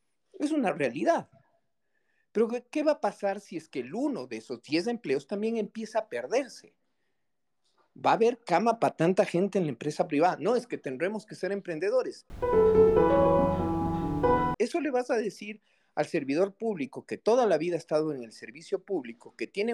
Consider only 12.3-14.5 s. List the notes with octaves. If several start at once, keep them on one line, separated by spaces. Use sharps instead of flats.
B4
F#2 A4
F#2 A4
A4
E3 B4
C#5
F#2
B4
F#2
E3
F#2
D3
E2 B4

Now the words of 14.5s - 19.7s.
Eso le vas a decir al servidor público que toda la vida ha estado en el servicio público, que tiene